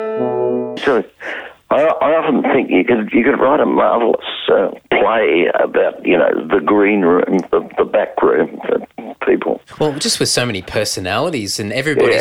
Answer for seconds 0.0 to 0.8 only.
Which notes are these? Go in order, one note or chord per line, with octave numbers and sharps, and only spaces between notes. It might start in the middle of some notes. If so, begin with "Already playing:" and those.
Already playing: A3
B2